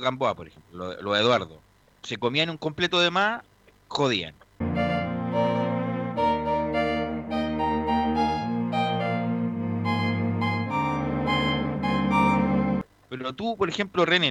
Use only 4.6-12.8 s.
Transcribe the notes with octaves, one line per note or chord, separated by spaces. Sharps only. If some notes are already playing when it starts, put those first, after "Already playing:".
Already playing: F2 D3 F3 A#3
D5 F5
A#2 F3 C4
A#4 D5
D#2 D#3 A#3 A#4 D5
A#4 D5
D5 F5
D#2 D#3 A#3 D#5 G5
G5 A#5
G5 A#5
F5 G#5
A#2 F3 A#3
D#5 G5
D5 F5
G#2 F3 A#3
G#5 C6
G#5 C6
D#2 D3 G#3 C4 A#5 D6
G#5 C6
D#2 D3 G3 C4 G#5 C6
A#5 D6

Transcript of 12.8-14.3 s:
Pero tú, por ejemplo, René,